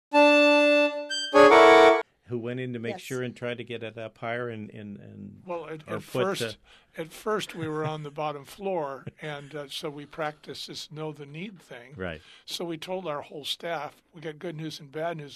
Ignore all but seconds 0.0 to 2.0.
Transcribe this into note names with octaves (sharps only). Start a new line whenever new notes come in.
D4 A5
G6
D4 G#4 C#5 G#5
E4 A4 A#4 F#5 C#6 D6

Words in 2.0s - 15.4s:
who went in to make Yes. sure and tried to get it up higher and and, and Well, at, or at first, uh, at first we were on the bottom floor, and uh, so we practiced this know the need thing. right. So we told our whole staff, we got good news and bad news.